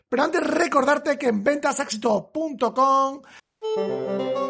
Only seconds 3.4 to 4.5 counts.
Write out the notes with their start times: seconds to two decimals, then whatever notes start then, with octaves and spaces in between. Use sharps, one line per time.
3.63 A4
3.77 G3
3.89 C3
4.07 G3
4.19 C4
4.35 C#5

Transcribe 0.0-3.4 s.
Pero antes recordarte que en ventasexito.com